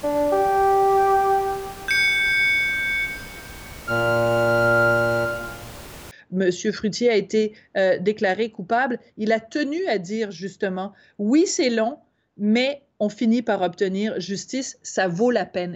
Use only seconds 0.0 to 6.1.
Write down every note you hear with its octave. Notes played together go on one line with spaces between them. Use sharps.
D4
G4
G6 C#7
A#2 F6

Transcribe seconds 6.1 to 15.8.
monsieur Frutier a été euh, déclaré coupable, il a tenu à dire justement, oui, c'est long, mais on finit par obtenir justice, ça vaut la peine.